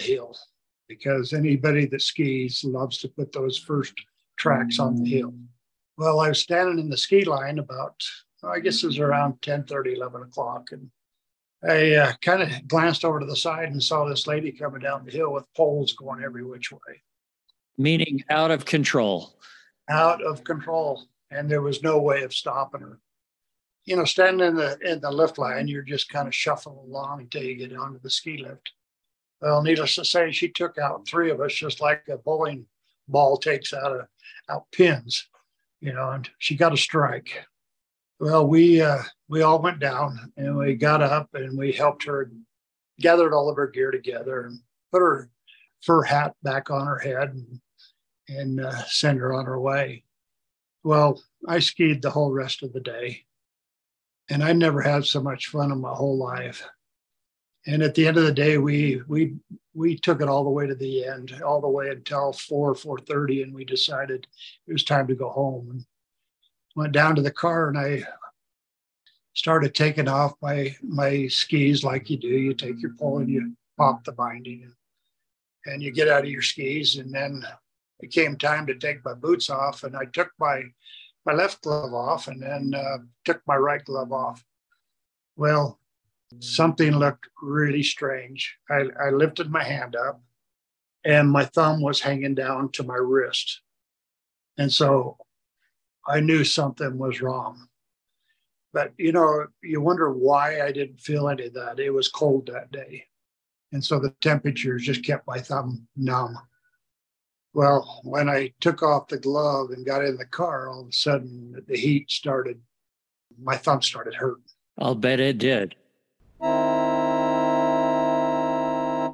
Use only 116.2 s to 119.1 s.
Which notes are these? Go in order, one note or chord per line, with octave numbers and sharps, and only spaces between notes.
D#3 C4 E4 E5 A#5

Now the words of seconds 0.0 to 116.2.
hill because anybody that skis loves to put those first tracks on the hill. Well, I was standing in the ski line about, I guess it was around 10 30, 11 o'clock. And I uh, kind of glanced over to the side and saw this lady coming down the hill with poles going every which way. Meaning out of control. Out of control. And there was no way of stopping her. You know, standing in the in the lift line, you're just kind of shuffling along until you get onto the ski lift. Well, needless to say, she took out three of us just like a bowling ball takes out a, out pins, you know, and she got a strike. Well, we uh, we all went down and we got up and we helped her, gathered all of her gear together and put her fur hat back on her head and, and uh, send her on her way. Well, I skied the whole rest of the day, and I never had so much fun in my whole life and at the end of the day we we we took it all the way to the end all the way until 4 4.30 and we decided it was time to go home. And went down to the car and i started taking off my my skis like you do. You take your pole and you pop the binding and you get out of your skis. And then it came time to take my boots off and i took my my left glove off and then uh, took my right glove off. Well something looked really strange. I, I lifted my hand up and my thumb was hanging down to my wrist. And so I knew something was wrong. But you know, you wonder why I didn't feel any of that. It was cold that day. And so the temperatures just kept my thumb numb. Well, when I took off the glove and got in the car, all of a sudden the heat started, my thumb started hurting. I'll bet it did